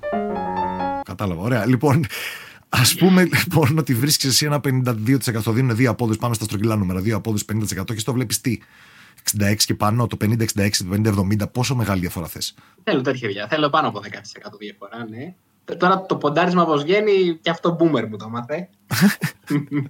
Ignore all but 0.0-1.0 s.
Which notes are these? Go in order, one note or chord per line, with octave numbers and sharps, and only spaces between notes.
D5
G#3 F5
F#2
G#5
F#2
A5
F#2
C#4 G#5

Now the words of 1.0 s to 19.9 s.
Κατάλαβα. Ωραία. Λοιπόν, ας πούμε λοιπόν ότι βρίσκεις εσύ ένα 52%. Δίνουν δύο απόδοση. Πάμε στα στρογγυλά νούμερα. Δύο απόδοση 50% και στο βλέπεις τι. 66 και πάνω, το 50-66, το 50-70. Πόσο μεγάλη διαφορά θες; Θέλω τέτοια δουλειά. Θέλω πάνω από 10% διαφορά, ναι. Τώρα το ποντάρισμα πώς βγαίνει και αυτό boomer μου το μάθε.